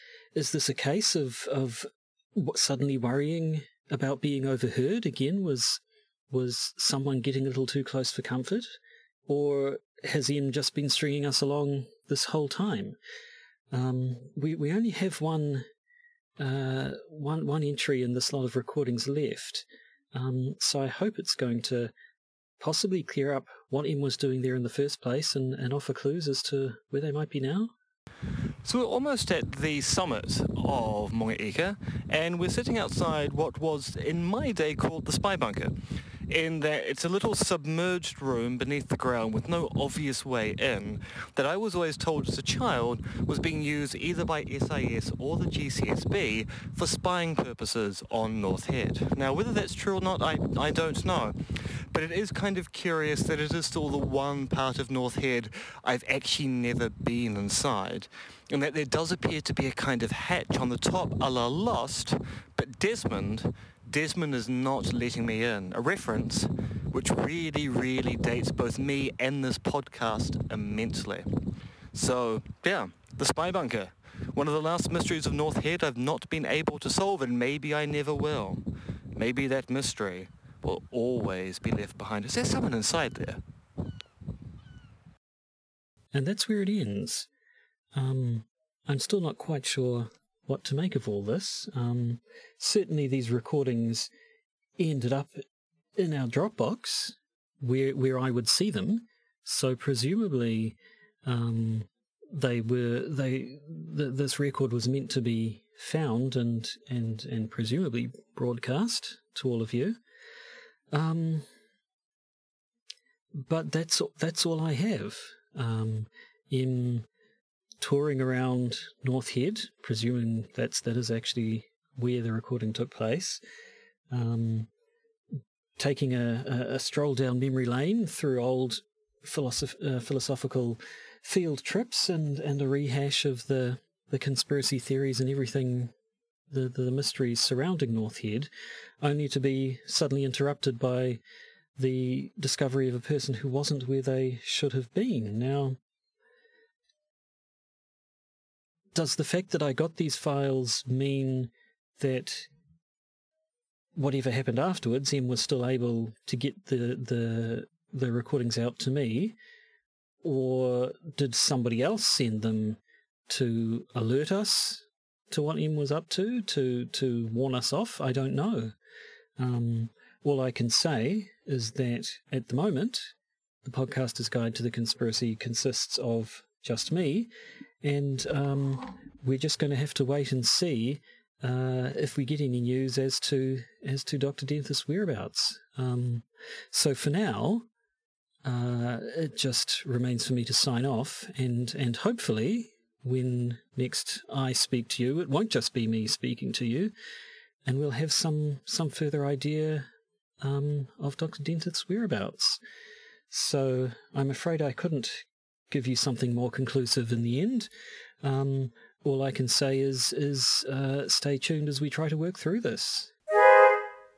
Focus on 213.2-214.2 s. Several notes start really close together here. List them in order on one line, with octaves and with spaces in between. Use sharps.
D#5 G#4 B4 C5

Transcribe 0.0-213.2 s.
is this a case of of suddenly worrying about being overheard again? Was was someone getting a little too close for comfort? Or has Ian just been stringing us along this whole time? Um, we, we only have one, uh, one, one entry in this lot of recordings left. Um, so I hope it's going to possibly clear up what Em was doing there in the first place and, and offer clues as to where they might be now. So we're almost at the summit of Maungauika, and we're sitting outside what was in my day called the spy bunker in that it's a little submerged room beneath the ground with no obvious way in that I was always told as a child was being used either by SIS or the GCSB for spying purposes on North Head. Now whether that's true or not I, I don't know but it is kind of curious that it is still the one part of North Head I've actually never been inside and that there does appear to be a kind of hatch on the top a la Lost but Desmond Desmond is not letting me in. A reference which really, really dates both me and this podcast immensely. So, yeah, the spy bunker. One of the last mysteries of North Head I've not been able to solve, and maybe I never will. Maybe that mystery will always be left behind. Is there someone inside there? And that's where it ends. Um, I'm still not quite sure what to make of all this. Um, certainly, these recordings ended up in our Dropbox where where I would see them. So presumably, um, they were they th- this record was meant to be found and and and presumably broadcast to all of you. Um, but that's that's all I have. Um, in touring around North Head, presuming that's that is actually where the recording took place. Um, taking a, a, a, stroll down memory lane through old philosoph- uh, philosophical field trips and, and a rehash of the, the conspiracy theories and everything, the, the mysteries surrounding North Head, only to be suddenly interrupted by the discovery of a person who wasn't where they should have been. Now, does the fact that I got these files mean that whatever happened afterwards, Em was still able to get the the the recordings out to me, or did somebody else send them to alert us to what Em was up to, to to warn us off? I don't know. Um, all I can say is that at the moment, the podcaster's guide to the conspiracy consists of just me, and um, we're just going to have to wait and see uh, if we get any news as to as to Dr. Dentith's whereabouts. Um, so for now, uh, it just remains for me to sign off, and and hopefully, when next I speak to you, it won't just be me speaking to you, and we'll have some some further idea um, of Dr. Dentith's whereabouts. So I'm afraid I couldn't give you something more conclusive in the end. Um, all I can say is is uh, stay tuned as we try to work through this.